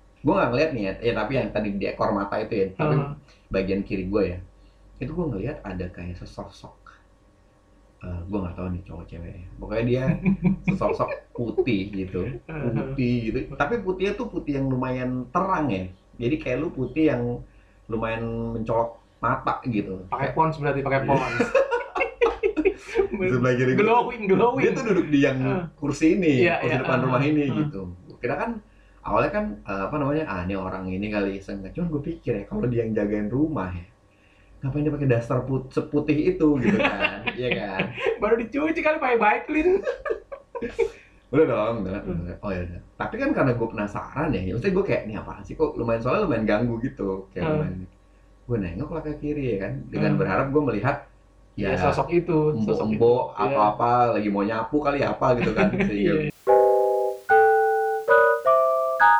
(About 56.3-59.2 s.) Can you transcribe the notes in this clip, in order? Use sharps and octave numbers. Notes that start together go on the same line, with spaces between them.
G4 B4 C5 D#5 G#5
A4 G5 F#6
A#4 C#5 D5 B5 D#6 F#6
C5 E5 D6
G#5 A#5 D#6 F#6 G#6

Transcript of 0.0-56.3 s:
gue nggak ngeliat nih ya, ya tapi yang tadi di ekor mata itu ya. Tapi Heeh. bagian kiri gue ya. Itu gue ngeliat ada kayak sesosok Eh, gue nggak tahu nih cowok cewek ya. pokoknya dia sesosok putih gitu. Putih gitu. Tapi putihnya tuh putih yang lumayan terang ya. Jadi kayak lu putih yang lumayan mencolok mata gitu. Pakai pons berarti pakai pons. sebelah kiri glowing, glowing. dia tuh duduk di yang kursi ini Iya, kursi iya, depan eh, rumah ini eh. gitu kira kan awalnya kan eh, apa namanya ah ini orang ini kali iseng cuman gue pikir ya kalau dia yang jagain rumah ya ngapain dia pakai daster put seputih itu gitu kan iya kan Baru dicuci kali pakai Baiklin. udah dong udah, udah. oh ya udah tapi kan karena gue penasaran ya ya maksudnya gue kayak ini apaan sih kok lumayan soalnya lumayan ganggu gitu kayak Hmm. lumayan gue nengok lah ke kiri ya kan dengan Hmm. berharap gue melihat Ya, ya, sosok itu, sosok itu. embo Iya. atau apa lagi mau nyapu kali apa gitu kan sehingga Iya, iya.